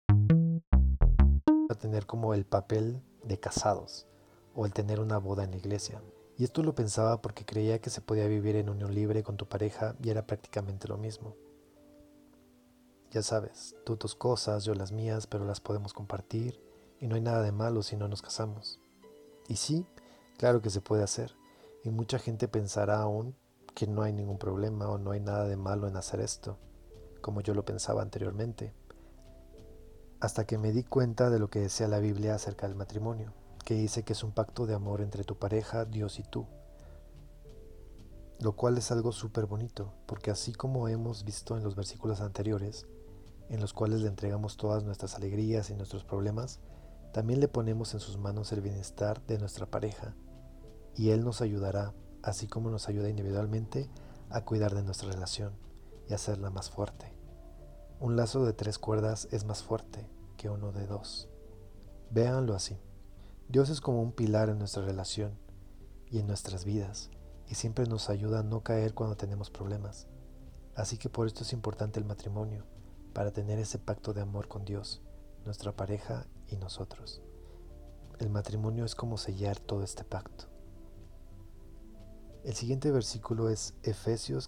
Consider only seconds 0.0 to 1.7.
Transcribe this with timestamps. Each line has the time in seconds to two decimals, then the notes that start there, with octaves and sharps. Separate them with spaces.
0.09 G#2
0.30 E3
0.73 C2
1.01 E1
1.19 C#2
1.48 D#4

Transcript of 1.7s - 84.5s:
a tener como el papel de casados, o el tener una boda en la iglesia. Y esto lo pensaba porque creía que se podía vivir en unión libre con tu pareja y era prácticamente lo mismo. Ya sabes, tú tus cosas, yo las mías, pero las podemos compartir y no hay nada de malo si no nos casamos. Y sí, claro que se puede hacer. Y mucha gente pensará aún que no hay ningún problema o no hay nada de malo en hacer esto, como yo lo pensaba anteriormente. Hasta que me di cuenta de lo que decía la Biblia acerca del matrimonio que dice que es un pacto de amor entre tu pareja, Dios y tú. Lo cual es algo súper bonito, porque así como hemos visto en los versículos anteriores, en los cuales le entregamos todas nuestras alegrías y nuestros problemas, también le ponemos en sus manos el bienestar de nuestra pareja, y Él nos ayudará, así como nos ayuda individualmente, a cuidar de nuestra relación y hacerla más fuerte. Un lazo de tres cuerdas es más fuerte uno de dos. Véanlo así. Dios es como un pilar en nuestra relación y en nuestras vidas y siempre nos ayuda a no caer cuando tenemos problemas. Así que por esto es importante el matrimonio, para tener ese pacto de amor con Dios, nuestra pareja y nosotros. El matrimonio es como sellar todo este pacto. El siguiente versículo es Efesios